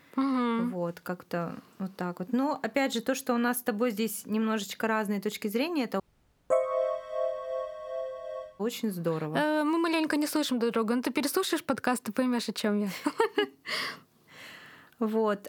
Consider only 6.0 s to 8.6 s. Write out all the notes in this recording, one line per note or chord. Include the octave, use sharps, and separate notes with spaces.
C5 D#5 E5 C#6